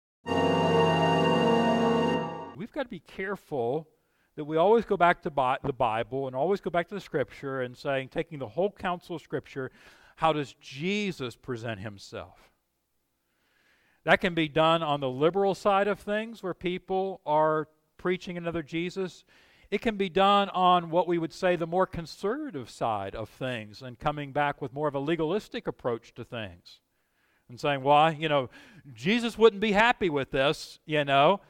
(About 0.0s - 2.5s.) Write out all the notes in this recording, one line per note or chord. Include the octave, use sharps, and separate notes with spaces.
F#2 C3 E3 A3 A#3 A#5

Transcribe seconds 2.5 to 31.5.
We've got to be careful that we always go back to bi- the Bible and always go back to the Scripture and saying, taking the whole counsel of Scripture, how does Jesus present himself? That can be done on the liberal side of things where people are preaching another Jesus. It can be done on what we would say the more conservative side of things and coming back with more of a legalistic approach to things and saying, well, you know, Jesus wouldn't be happy with this, you know.